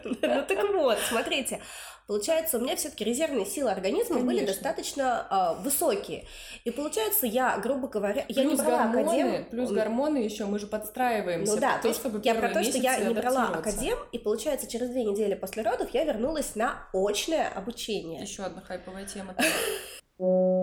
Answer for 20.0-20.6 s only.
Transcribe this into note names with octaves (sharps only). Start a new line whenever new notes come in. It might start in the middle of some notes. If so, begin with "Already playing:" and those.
F#3